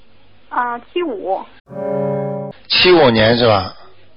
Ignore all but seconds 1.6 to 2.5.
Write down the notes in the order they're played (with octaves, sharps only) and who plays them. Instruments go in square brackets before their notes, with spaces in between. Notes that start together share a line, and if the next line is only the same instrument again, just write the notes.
[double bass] C#3 G3